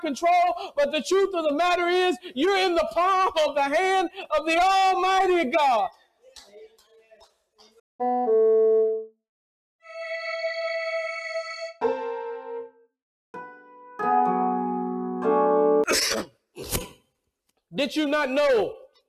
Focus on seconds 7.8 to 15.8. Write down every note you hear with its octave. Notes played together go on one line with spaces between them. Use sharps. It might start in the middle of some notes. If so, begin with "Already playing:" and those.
B3
A3
E5 C#7
C4 A#4 C5 A5
B4
B3 G#4
F#3
A3 C#4 D4 C5